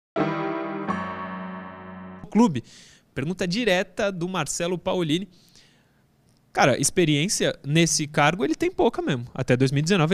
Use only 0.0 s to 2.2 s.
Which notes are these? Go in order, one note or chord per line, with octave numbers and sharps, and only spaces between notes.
D#3 E3 G3 E4
G#1 F#2 C#6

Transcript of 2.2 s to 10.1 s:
clube? Pergunta direta do Marcelo Paolini. Cara, experiência nesse cargo ele tem pouca mesmo. Até 2019